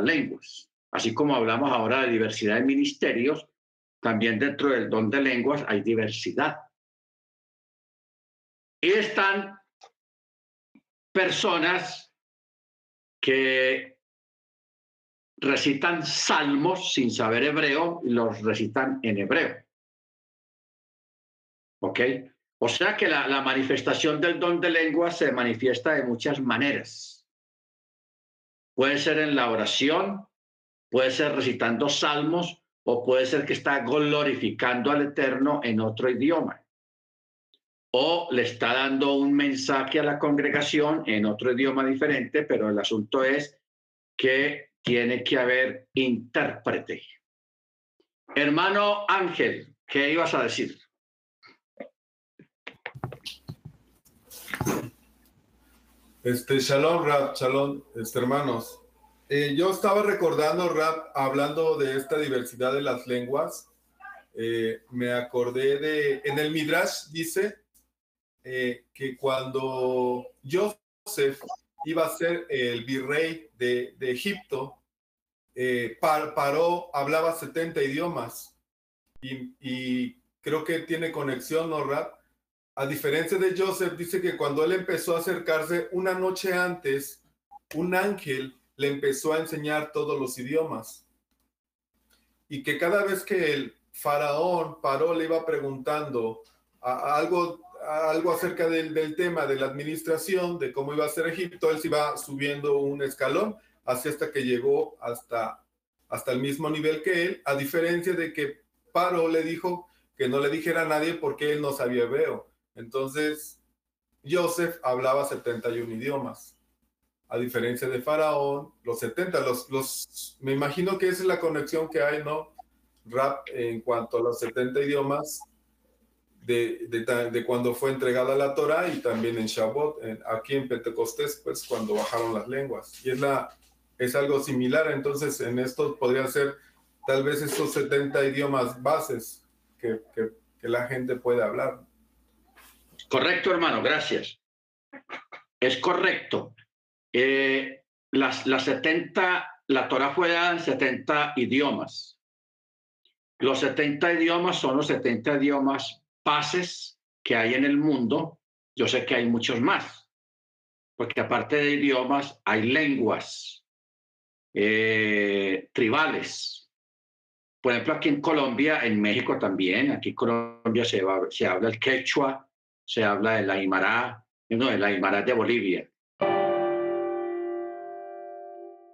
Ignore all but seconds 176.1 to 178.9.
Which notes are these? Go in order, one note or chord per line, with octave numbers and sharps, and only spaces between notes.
F4 G4 D5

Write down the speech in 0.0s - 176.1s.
lenguas. Así como hablamos ahora de diversidad de ministerios, también dentro del don de lenguas hay diversidad. Y están personas que recitan salmos sin saber hebreo y los recitan en hebreo. ¿Ok? O sea que la, la manifestación del don de lenguas se manifiesta de muchas maneras. Puede ser en la oración, puede ser recitando salmos, o puede ser que está glorificando al Eterno en otro idioma, o le está dando un mensaje a la congregación en otro idioma diferente, pero el asunto es que tiene que haber intérprete. Hermano Ángel, ¿qué ibas a decir? Este, shalom, Rab, shalom, este, hermanos. Eh, yo estaba recordando, Rap, hablando de esta diversidad de las lenguas, eh, me acordé de, en el Midrash dice eh, que cuando Joseph iba a ser el virrey de, Egipto, paró, hablaba 70 idiomas y, creo que tiene conexión, ¿no, Rap? A diferencia de Joseph, dice que cuando él empezó a acercarse una noche antes, un ángel le empezó a enseñar todos los idiomas. Y que cada vez que el faraón paró, le iba preguntando algo, algo acerca del, del, tema de la administración, de cómo iba a ser Egipto, él se iba subiendo un escalón, así hasta que llegó hasta, hasta el mismo nivel que él, a diferencia de que Paró le dijo que no le dijera a nadie porque él no sabía hebreo. Entonces, Joseph hablaba 71 idiomas a diferencia de Faraón, los 70, los, los, me imagino que esa es la conexión que hay, ¿no? Rap en cuanto a los 70 idiomas de, de, cuando fue entregada la Torah y también en Shabbat, aquí en Pentecostés, pues cuando bajaron las lenguas. Y es, la, es algo similar, entonces en esto podría ser tal vez esos 70 idiomas bases que, que, que la gente puede hablar. Correcto, hermano, gracias. Es correcto. Eh, las, las 70, la Torah fue dada en 70 idiomas. Los 70 idiomas son los 70 idiomas bases que hay en el mundo. Yo sé que hay muchos más, porque aparte de idiomas hay lenguas eh, tribales. Por ejemplo, aquí en Colombia, en México también, aquí en Colombia se, se habla el quechua, se habla el aymara, no, el aymara de Bolivia,